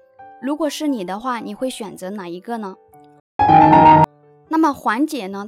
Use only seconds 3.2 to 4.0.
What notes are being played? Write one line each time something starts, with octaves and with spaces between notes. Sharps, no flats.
G#5
D#3 G5
A5
D#3 A#5
A#5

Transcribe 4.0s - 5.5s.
那么缓解呢？